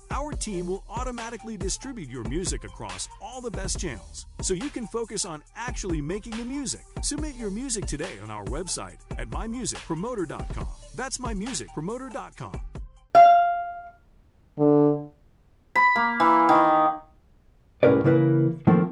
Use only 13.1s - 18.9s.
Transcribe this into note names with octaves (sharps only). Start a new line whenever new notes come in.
F5
D3
B5
A#3
E3
D#3
C2 A2 C#4 A#4 B4 D5
C#3 E3 A#3 B4
D#3 F3 A3 A#3 C4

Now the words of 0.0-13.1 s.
Our team will automatically distribute your music across all the best channels, so you can focus on actually making the music. Submit your music today on our website at mymusicpromoter.com. That's mymusicpromoter.com.